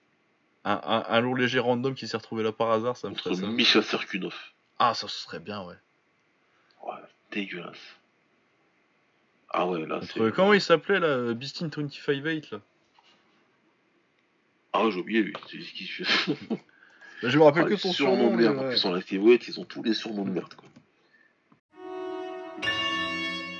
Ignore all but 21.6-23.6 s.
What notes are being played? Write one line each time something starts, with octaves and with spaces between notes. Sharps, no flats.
D#4 E4 F#4
F2 C#5 A6 F7